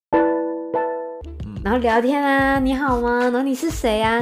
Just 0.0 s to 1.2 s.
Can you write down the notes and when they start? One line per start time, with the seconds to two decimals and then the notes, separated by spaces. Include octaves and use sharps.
0.13 E4 B4 D5 A5
0.74 B4 E5 A5